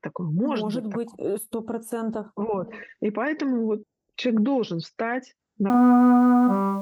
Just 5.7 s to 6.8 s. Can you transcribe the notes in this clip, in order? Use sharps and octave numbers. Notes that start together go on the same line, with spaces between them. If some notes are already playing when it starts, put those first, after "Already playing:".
Already playing: B3
G3